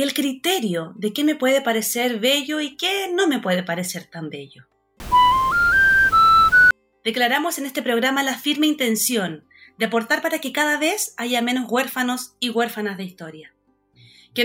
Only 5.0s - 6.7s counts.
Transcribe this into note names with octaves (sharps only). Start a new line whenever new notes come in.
B5
C6
F6
G6
E6
F#6